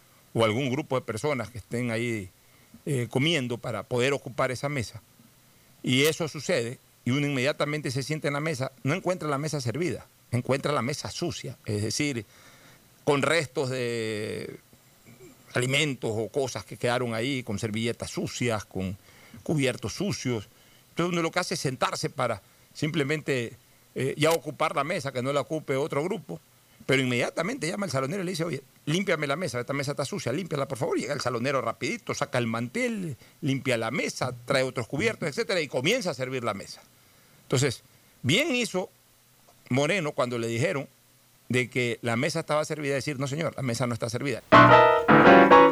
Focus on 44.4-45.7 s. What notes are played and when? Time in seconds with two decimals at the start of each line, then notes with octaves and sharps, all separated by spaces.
44.52 B1 D4 E5 C6 C#6 F#6
44.69 A#4 B4 D#5 E5 A5
45.08 A1 D2 A2 D3 E3
45.24 E3 F3 G3 C#4 F4 F#4
45.50 E3 C#4 B4 G#5 A#5 C#6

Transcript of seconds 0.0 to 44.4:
o algún grupo de personas que estén ahí eh, comiendo para poder ocupar esa mesa, y eso sucede, y uno inmediatamente se siente en la mesa, no encuentra la mesa servida, encuentra la mesa sucia, es decir, con restos de alimentos o cosas que quedaron ahí, con servilletas sucias, con cubiertos sucios. Entonces uno lo que hace es sentarse para simplemente eh, ya ocupar la mesa, que no la ocupe otro grupo, pero inmediatamente llama el salonero y le dice, oye, límpiame la mesa, esta mesa está sucia, límpiala por favor. Llega el salonero rapidito, saca el mantel, limpia la mesa, trae otros cubiertos, etcétera, y comienza a servir la mesa. Entonces, bien hizo Moreno cuando le dijeron de que la mesa estaba servida, decir, no señor, la mesa no está servida.